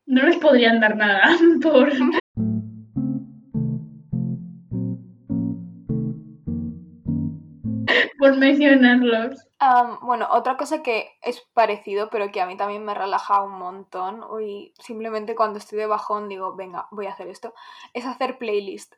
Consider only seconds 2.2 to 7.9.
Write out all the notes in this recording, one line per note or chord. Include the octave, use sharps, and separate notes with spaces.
A2 F#3 A3
C#3 A3 C4
C3 D#3 A3
C3 F3 A3
A#2 F#3 C4
A2 F3 A#3 C#4
C3 D#3 A3
F2 D#3 A#3
F#2 D#3 A#3 C#4
A2 A3 C4